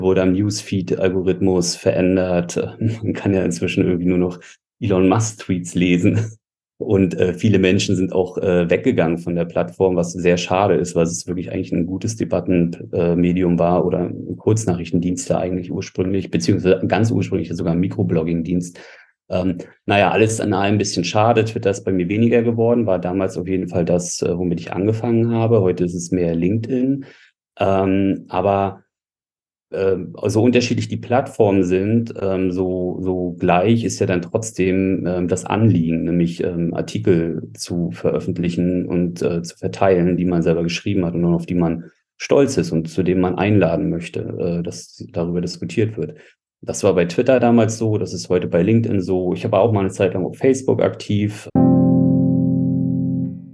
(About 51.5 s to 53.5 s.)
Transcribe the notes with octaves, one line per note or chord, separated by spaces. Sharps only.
G2 C3 F3 G3 A3 C4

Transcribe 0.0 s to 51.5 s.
wurde am Newsfeed-Algorithmus verändert. Man kann ja inzwischen irgendwie nur noch Elon Musk-Tweets lesen. Und äh, viele Menschen sind auch äh, weggegangen von der Plattform, was sehr schade ist, weil es wirklich eigentlich ein gutes Debattenmedium äh, war oder ein Kurznachrichtendienst ja eigentlich ursprünglich, beziehungsweise ganz ursprünglich sogar ein Mikroblogging-Dienst. Ähm, naja, alles an allem ein bisschen schade. Twitter ist bei mir weniger geworden, war damals auf jeden Fall das, äh, womit ich angefangen habe. Heute ist es mehr LinkedIn. Ähm, aber äh, so unterschiedlich die Plattformen sind, ähm, so, so gleich ist ja dann trotzdem ähm, das Anliegen, nämlich ähm, Artikel zu veröffentlichen und äh, zu verteilen, die man selber geschrieben hat und auf die man stolz ist und zu dem man einladen möchte, äh, dass darüber diskutiert wird. Das war bei Twitter damals so, das ist heute bei LinkedIn so. Ich habe auch mal eine Zeit lang auf Facebook aktiv.